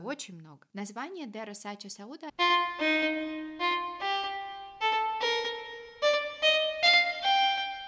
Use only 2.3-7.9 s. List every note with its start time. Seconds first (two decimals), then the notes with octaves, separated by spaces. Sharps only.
2.39 F4
2.79 D#4
3.60 F4
4.00 G4
4.81 A4
5.21 A#4
6.02 D5
6.42 D#5
6.83 F5
7.23 G5